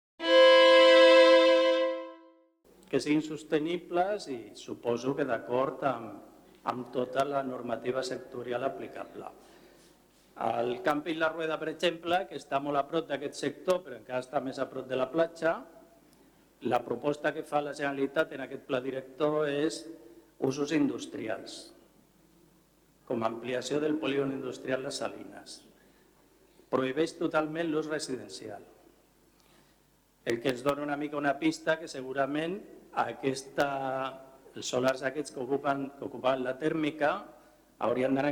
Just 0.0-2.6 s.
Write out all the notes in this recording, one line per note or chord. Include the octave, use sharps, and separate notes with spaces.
E4 C5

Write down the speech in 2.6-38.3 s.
que siguin sostenibles i suposo que d'acord amb, amb tota la normativa sectorial aplicable. El càmping La Rueda, per exemple, que està molt a prop d'aquest sector, però encara està més a prop de la platja, la proposta que fa la Generalitat en aquest pla director és usos industrials, com a ampliació del polígon industrial Les Salines. Prohibeix totalment l'ús residencial. El que ens dona una mica una pista que segurament aquesta, els solars aquests que ocupen, que ocupen la tèrmica haurien d'anar